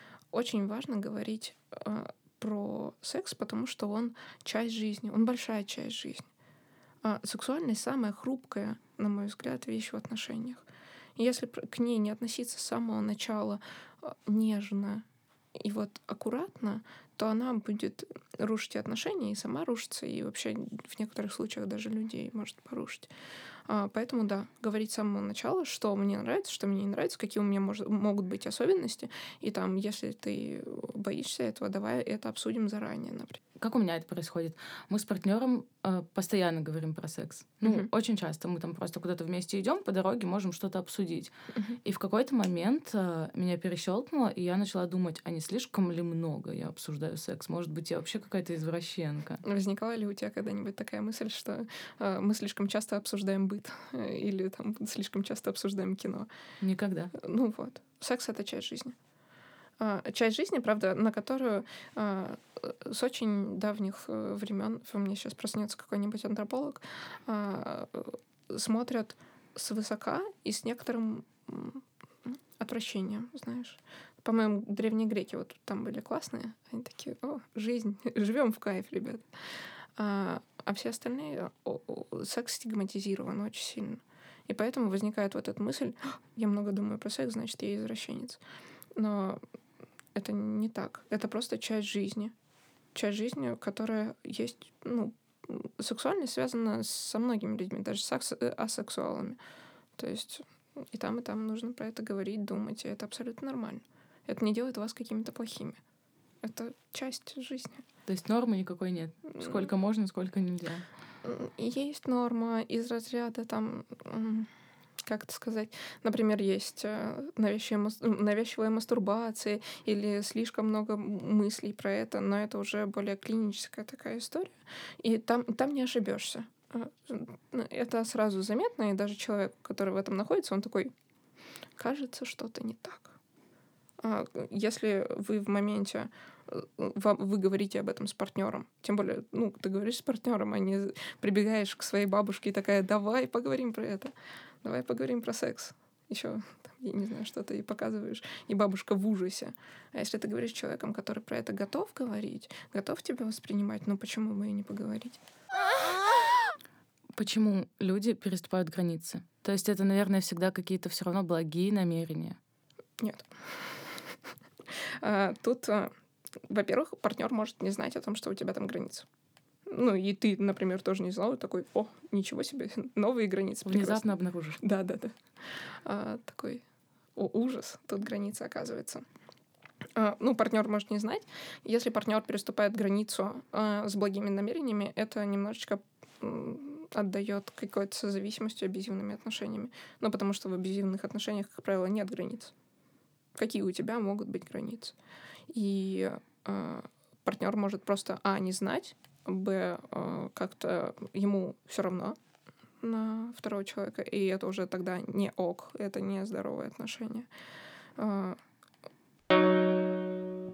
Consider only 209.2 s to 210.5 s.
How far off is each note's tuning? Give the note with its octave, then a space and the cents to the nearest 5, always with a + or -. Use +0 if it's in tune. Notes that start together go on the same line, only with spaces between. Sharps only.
F#3 +0 D#4 +0 C#5 +20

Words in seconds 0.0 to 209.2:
Очень важно говорить про секс, потому что он часть жизни, он большая часть жизни. А сексуальность самая хрупкая, на мой взгляд, вещь в отношениях. Если к ней не относиться с самого начала а, нежно и вот аккуратно, то она будет рушить отношения и сама рушится, и вообще в некоторых случаях даже людей может порушить. А, поэтому, да, говорить с самого начала, что мне нравится, что мне не нравится, какие у меня может, могут быть особенности. И там, если ты боишься этого, давай это обсудим заранее, например. Как у меня это происходит? Мы с партнером э, постоянно говорим про секс. Ну, uh-huh. очень часто мы там просто куда-то вместе идем, по дороге можем что-то обсудить. Uh-huh. И в какой-то момент э, меня перещелкнуло, и я начала думать, а не слишком ли много я обсуждаю секс? Может быть, я вообще какая-то извращенка? Возникала ли у тебя когда-нибудь такая мысль, что э, мы слишком часто обсуждаем быт? Э, или там слишком часто обсуждаем кино. Никогда. Ну вот. Секс— это часть жизни. А, часть жизни, правда, на которую а, с очень давних э, времен, у меня сейчас проснется какой-нибудь антрополог, а, смотрят свысока и с некоторым отвращением, знаешь. По-моему, древние греки вот там были классные. Они такие, о, жизнь, живем в кайф, ребят. А, а все остальные о, о, секс стигматизирован очень сильно. И поэтому возникает вот эта мысль, я много думаю про секс, значит, я извращенец. Но это не так. Это просто часть жизни. Часть жизни, которая есть, ну, сексуальность связана со многими людьми, даже с э, асексуалами. То есть и там, и там нужно про это говорить, думать, и это абсолютно нормально. Это не делает вас какими-то плохими. Это часть жизни. То есть нормы никакой нет? Сколько можно, сколько нельзя? Есть норма из разряда там как это сказать, например, есть э, навязчивая, навязчивая мастурбация или слишком много мыслей про это, но это уже более клиническая такая история. И там, там не ошибешься. Э, это сразу заметно, и даже человек, который в этом находится, он такой, кажется, что-то не так. А, если вы в моменте э, вы говорите об этом с партнером, тем более, ну, ты говоришь с партнером, а не прибегаешь к своей бабушке и такая, давай поговорим про это, давай поговорим про секс. Еще, я не знаю, что-то и показываешь, и бабушка в ужасе. А если ты говоришь с человеком, который про это готов говорить, готов тебя воспринимать, ну почему бы и не поговорить? Почему люди переступают границы? То есть это, наверное, всегда какие-то все равно благие намерения? Нет. А, тут, а, во-первых, партнер может не знать о том, что у тебя там границы. Ну, и ты, например, тоже не знал, такой, о, ничего себе, новые границы. Внезапно обнаружишь. Да, да, да. А, такой, о, ужас, тут граница оказывается. А, ну, партнер может не знать. Если партнер переступает границу а, с благими намерениями, это немножечко отдает какой-то созависимостью абьюзивными отношениями. Ну, потому что в абьюзивных отношениях, как правило, нет границ. Какие у тебя могут быть границы? И э, партнер может просто, а, не знать, б, э, как-то ему все равно на второго человека, и это уже тогда не ок, это не здоровые отношения. Э,